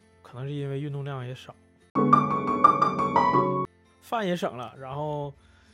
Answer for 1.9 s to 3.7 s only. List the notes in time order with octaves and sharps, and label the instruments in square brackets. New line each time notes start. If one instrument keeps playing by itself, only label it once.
[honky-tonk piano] D3 G#3 B3 C#6
D6
C#6
C#6
D6
D6
C#6
B5
C#3 F#3 C#4 C#6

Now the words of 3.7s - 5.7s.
饭也省了，然后